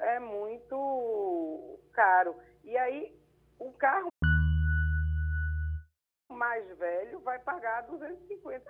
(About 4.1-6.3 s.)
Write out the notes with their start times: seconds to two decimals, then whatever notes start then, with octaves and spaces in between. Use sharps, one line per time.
4.22 D#2 F#6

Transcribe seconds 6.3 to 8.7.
mais velho vai pagar 250